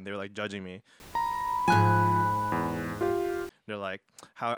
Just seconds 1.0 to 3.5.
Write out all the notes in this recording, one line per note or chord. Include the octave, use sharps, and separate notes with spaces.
A#5 B5
G#2 F3 G#5 F#6
E2
F4 G4 F5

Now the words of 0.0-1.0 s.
and they were like judging me.